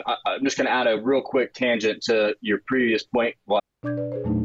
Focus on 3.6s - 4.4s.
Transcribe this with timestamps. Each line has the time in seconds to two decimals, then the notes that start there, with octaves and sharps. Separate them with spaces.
3.83 B2 D4 D5 D6 G6 G#6
3.97 B4 D5
4.12 G#4 B4 C5
4.24 E2 A#2 F#3 A3 D4 D#4